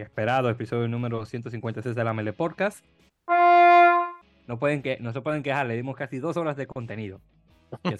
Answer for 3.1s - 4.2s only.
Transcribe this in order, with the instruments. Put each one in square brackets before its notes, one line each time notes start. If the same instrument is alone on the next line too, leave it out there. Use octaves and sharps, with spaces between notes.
[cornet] F4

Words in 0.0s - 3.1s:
esperado episodio número 156 de la Mele Podcast.